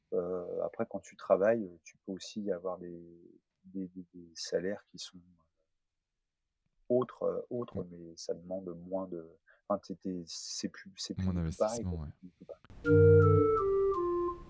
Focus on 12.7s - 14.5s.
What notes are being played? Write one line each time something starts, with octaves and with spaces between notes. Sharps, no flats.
G2 D#3 A#4
A4
G4
F4